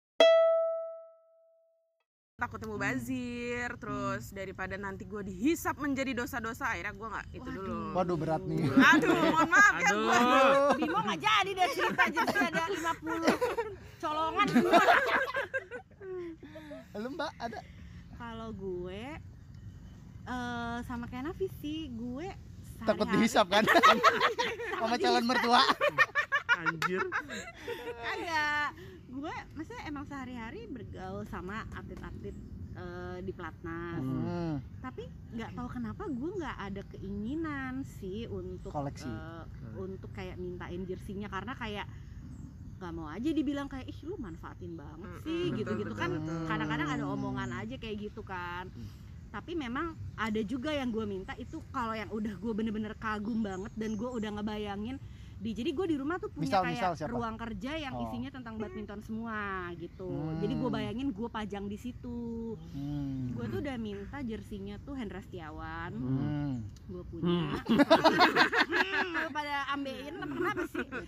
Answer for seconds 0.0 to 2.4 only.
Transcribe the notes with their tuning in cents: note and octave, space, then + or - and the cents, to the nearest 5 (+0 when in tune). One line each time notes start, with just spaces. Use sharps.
E5 -5